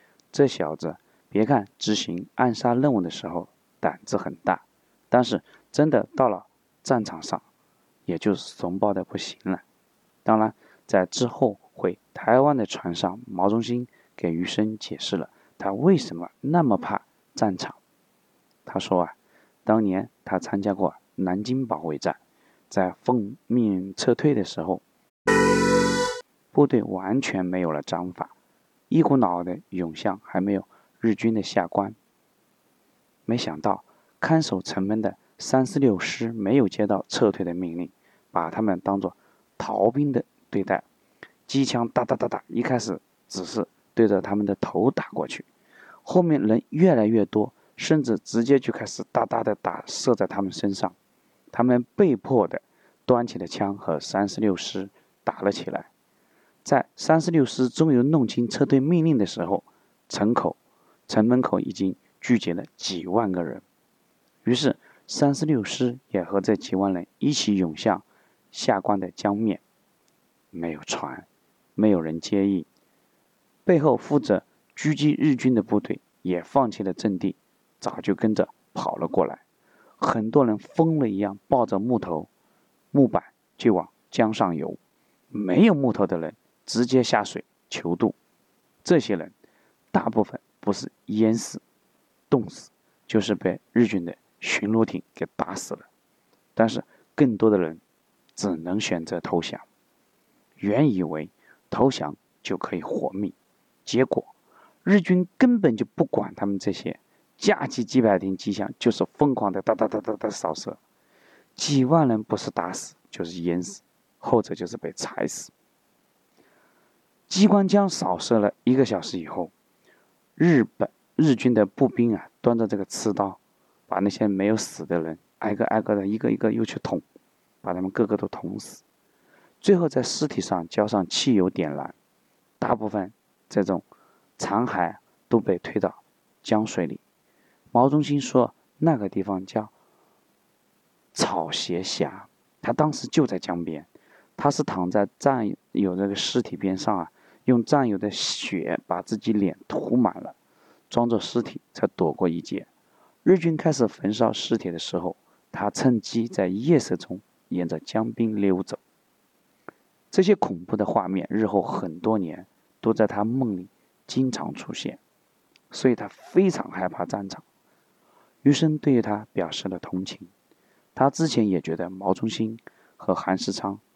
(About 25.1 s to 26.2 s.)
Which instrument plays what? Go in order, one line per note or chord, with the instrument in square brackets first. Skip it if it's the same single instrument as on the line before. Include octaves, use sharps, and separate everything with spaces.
[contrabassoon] F#1 [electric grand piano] G4 A4 A#6 [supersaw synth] B4